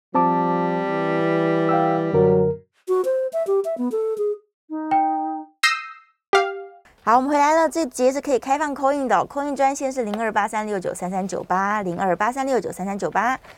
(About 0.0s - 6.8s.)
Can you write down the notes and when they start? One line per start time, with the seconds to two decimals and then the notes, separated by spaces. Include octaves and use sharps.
0.15 F3 G3 C4 A5 D6
0.89 E3
1.69 F5 G5 E6
2.13 F#2 D3 F#3 A#4
2.88 F#4
3.05 C5
3.33 E5
3.47 G4
3.65 E5
3.78 B3
3.92 A4
4.18 G#4
4.70 D#4
4.91 G5
5.63 D#6 E6 G6 A#6 C7 D#7
6.33 G4 F5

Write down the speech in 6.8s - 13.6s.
好，我们回来了，这节是可以开放 call in 的，call in 专线是零二八三六九三三九八零二八三六九三三九八。